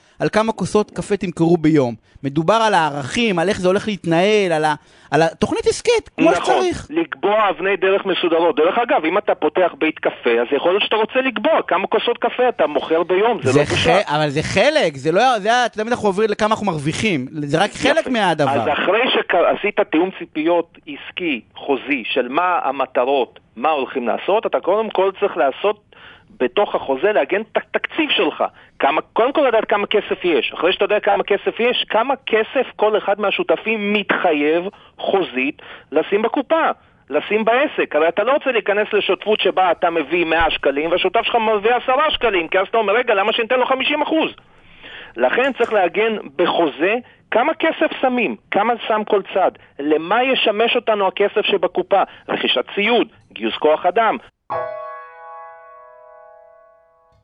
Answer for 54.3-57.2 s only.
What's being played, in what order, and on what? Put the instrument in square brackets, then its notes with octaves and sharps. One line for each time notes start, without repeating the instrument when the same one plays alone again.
[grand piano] B4 D#5 E5 G#5 B5 C#6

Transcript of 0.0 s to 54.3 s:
על כמה כוסות קפה תמכרו ביום. מדובר על הערכים, על איך זה הולך להתנהל, על, ה, על התוכנית עסקית, כמו נכון, שצריך. לקבוע אבני דרך מסודרות. דרך אגב, אם אתה פותח בית קפה, אז יכול להיות שאתה רוצה לקבוע כמה כוסות קפה אתה מוכר ביום, זה, זה לא ח... בושה. אבל זה חלק, זה לא, זה, אתה תמיד אנחנו עוברים לכמה אנחנו מרוויחים, זה רק חלק יפה. מהדבר. אז אחרי שעשית תיאום ציפיות עסקי, חוזי, של מה המטרות, מה הולכים לעשות, אתה קודם כל צריך לעשות בתוך החוזה, לעגן את התקציב שלך. כמה, קודם כל לדעת כמה כסף יש. אחרי שאתה יודע כמה כסף יש, כמה כסף כל אחד מהשותפים מתחייב חוזית לשים בקופה. לשים בעסק, הרי אתה לא רוצה להיכנס לשותפות שבה אתה מביא 100 שקלים והשותף שלך מביא 10 שקלים, כי אז אתה אומר, רגע, למה שניתן לו 50 אחוז? לכן צריך לעגן בחוזה כמה כסף שמים, כמה שם כל צד, למה ישמש אותנו הכסף שבקופה, רכישת ציוד, גיוס כוח אדם,